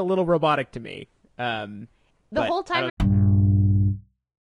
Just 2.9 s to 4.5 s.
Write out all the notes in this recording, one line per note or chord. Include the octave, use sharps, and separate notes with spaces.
A#1 G2